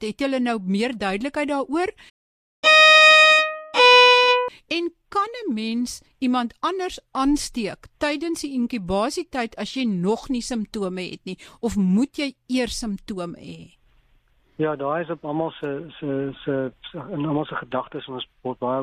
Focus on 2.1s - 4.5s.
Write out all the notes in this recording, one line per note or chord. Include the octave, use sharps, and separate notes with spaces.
D#5
B4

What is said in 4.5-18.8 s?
en kan 'n mens iemand anders aansteek tydens die inkubasietyd as jy nog nie simptome het nie of moet jy eers simptome hê? Ja, daar is op almal se se se in almal se gedagtes ons word baie